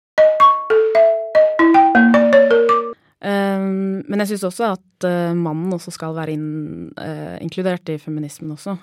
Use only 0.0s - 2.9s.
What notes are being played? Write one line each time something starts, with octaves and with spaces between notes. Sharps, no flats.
D#5
C#6
A4
E5
D#5
E4
G5
A#3
D5
C#5
A#4
D6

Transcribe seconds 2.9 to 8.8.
Men jeg syns også at mannen også skal være inn, inkludert i feminismen også.